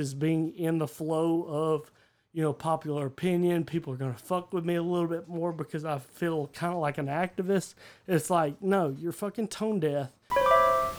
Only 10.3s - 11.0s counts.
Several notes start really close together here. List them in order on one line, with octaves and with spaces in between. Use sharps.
B5 C#5 C5 D6 E5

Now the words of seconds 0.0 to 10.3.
as being in the flow of you know popular opinion. People are gonna fuck with me a little bit more because I feel kind of like an activist. It's like no, you're fucking tone deaf.